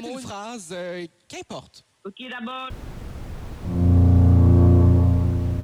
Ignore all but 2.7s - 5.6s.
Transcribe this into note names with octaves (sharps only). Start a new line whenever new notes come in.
F2 A#2